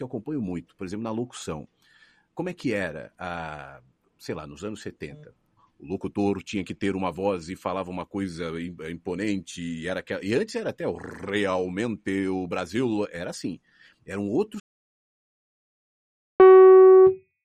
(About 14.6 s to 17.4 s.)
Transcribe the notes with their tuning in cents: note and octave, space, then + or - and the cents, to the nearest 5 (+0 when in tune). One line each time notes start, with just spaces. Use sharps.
F#4 +30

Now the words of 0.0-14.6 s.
eu acompanho muito, por exemplo, na locução. Como é que era, a, sei lá, nos anos 70? O locutor tinha que ter uma voz e falava uma coisa im- imponente, e, era aquela, e antes era até o realmente o Brasil, era assim, era um outro